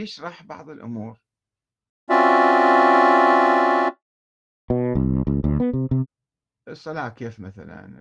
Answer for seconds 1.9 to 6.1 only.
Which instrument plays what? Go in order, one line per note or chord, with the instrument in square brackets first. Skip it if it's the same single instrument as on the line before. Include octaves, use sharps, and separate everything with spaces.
[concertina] C4 C#4 F4 F#4 D5 E5
[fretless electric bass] B2
C2
C#2
D2
B3
C3
C3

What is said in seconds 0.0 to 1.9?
يشرح بعض الأمور.